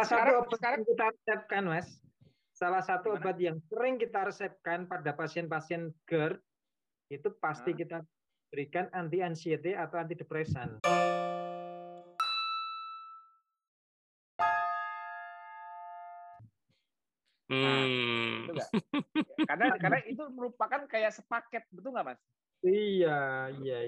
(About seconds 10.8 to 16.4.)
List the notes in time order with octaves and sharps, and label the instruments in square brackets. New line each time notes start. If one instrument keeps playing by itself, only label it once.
[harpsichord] F3 D5
[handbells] E6
[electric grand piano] F5 A5 D#6 G#6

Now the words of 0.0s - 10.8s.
sekarang- satu obat sekarang- yang kita resepkan, Mas. Salah satu Gimana? obat yang sering kita resepkan pada pasien-pasien GERD itu pasti Hah? kita berikan anti anxiety atau antidepresan.